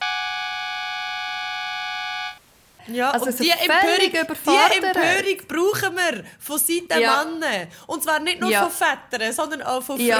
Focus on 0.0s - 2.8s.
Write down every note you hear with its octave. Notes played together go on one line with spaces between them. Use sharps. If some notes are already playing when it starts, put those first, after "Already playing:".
F#5 G#5 D6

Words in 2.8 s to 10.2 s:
Ja, also und die Empörung, die. Empörung brauchen wir von Seiten Ja. Männer. Und zwar nicht nur Ja. von Vätern, sondern auch von Ja.